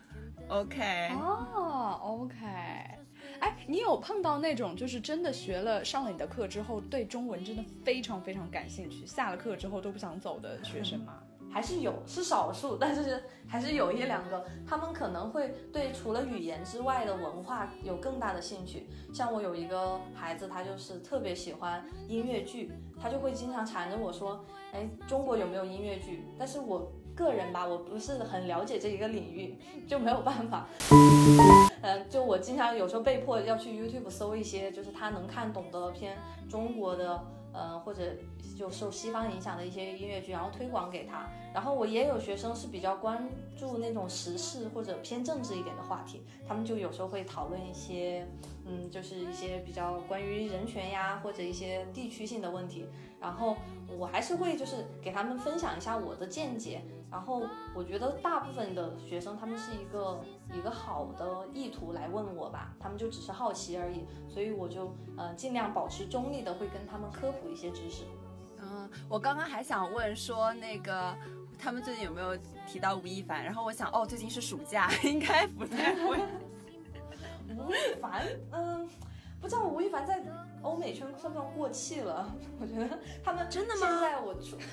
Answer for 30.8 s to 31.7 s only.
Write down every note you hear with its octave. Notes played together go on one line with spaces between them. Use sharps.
D3 B5
D3
D3
G3 A#5
B5